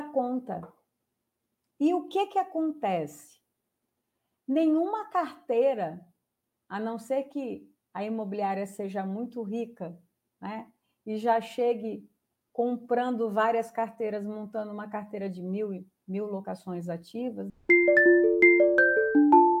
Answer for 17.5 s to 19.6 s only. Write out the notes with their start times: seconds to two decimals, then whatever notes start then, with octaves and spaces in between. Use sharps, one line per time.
17.69 F4 C7
17.88 D5
17.97 A6
18.06 F4
18.24 A4
18.42 F4 C7
18.60 D5
18.78 C5 G6
18.97 A4
19.15 D4
19.32 F4 A5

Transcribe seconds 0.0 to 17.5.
conta. E o que que acontece? Nenhuma carteira, a não ser que a imobiliária seja muito rica, né? E já chegue comprando várias carteiras, montando uma carteira de mil, mil locações ativas,